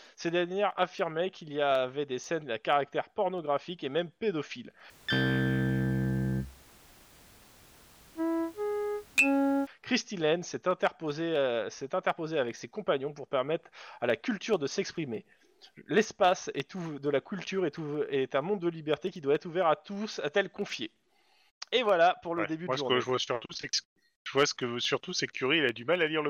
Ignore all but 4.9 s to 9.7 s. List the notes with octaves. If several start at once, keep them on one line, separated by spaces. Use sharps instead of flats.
C2 G6 A6
E4
G#4
C#4 D#7 E7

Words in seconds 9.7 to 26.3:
Christine Lane s'est interposée, euh, s'est interposée avec ses compagnons pour permettre à la culture de s'exprimer. L'espace de la culture est, un monde de liberté qui doit être ouvert à tous, a-t-elle confié. Et voilà pour le Ouais. début Moi, de ce journée. que je vois surtout, c'est que je vois ce que surtout, c'est que Curie, il a du mal à lire le